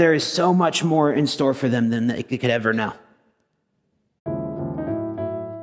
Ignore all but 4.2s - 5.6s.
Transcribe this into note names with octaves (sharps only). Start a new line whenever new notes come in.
D#2 C#3 F3 G#3 E4
D#2 C#3 F3 G#3
D#4
A2 F#3 E4
A2 F#3 E4